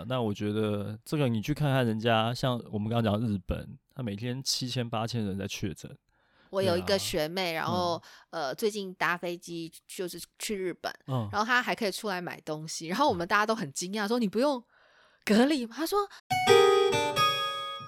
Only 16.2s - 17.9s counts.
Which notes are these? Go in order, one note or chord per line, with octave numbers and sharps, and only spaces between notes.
F#5
G4 G#4 A#4
D4
C#5 D#6